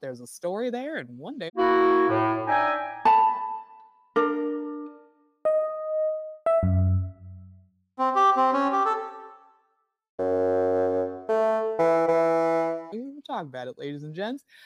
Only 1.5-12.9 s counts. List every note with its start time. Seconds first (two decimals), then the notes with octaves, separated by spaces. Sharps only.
1.56 A#3 E4 F#4
2.08 A2
2.47 D4 D#4 E5 G5 G#5
3.05 A5 B5
4.16 D4 A#4
5.45 D#5
6.46 E5
6.63 F#2
7.99 C4
8.15 G4
8.36 C4
8.53 C#4
8.72 G4
8.85 A4
10.19 F#2
11.29 A3
11.79 E3
12.08 E3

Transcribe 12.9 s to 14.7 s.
we will talk about it, ladies and gents.